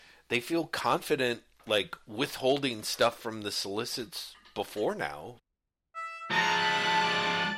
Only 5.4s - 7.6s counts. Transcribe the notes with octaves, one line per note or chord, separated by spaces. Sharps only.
E5
F3 G#3 A5 A#5 F#6
B5
D5